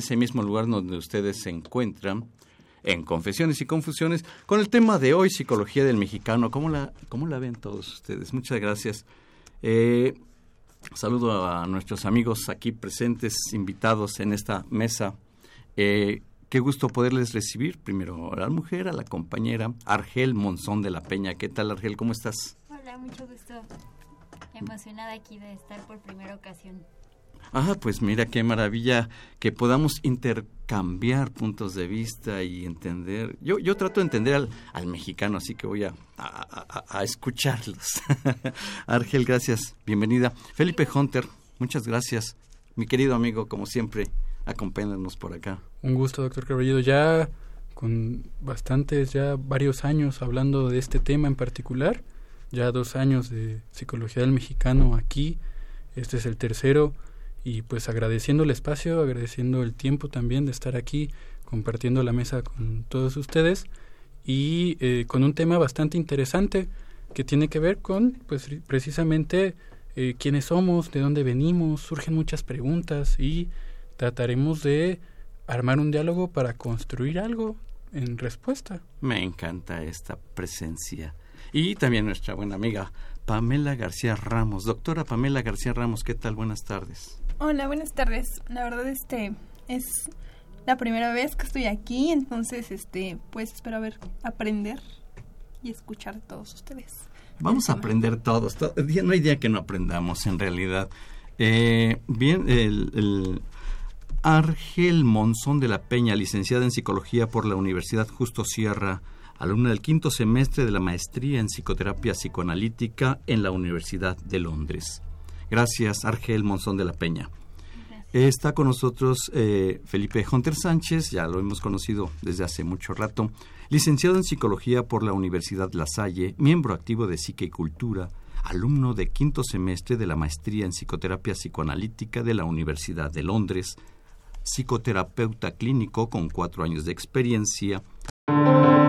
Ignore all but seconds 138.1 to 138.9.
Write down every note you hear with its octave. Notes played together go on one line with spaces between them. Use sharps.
D3
C4
D3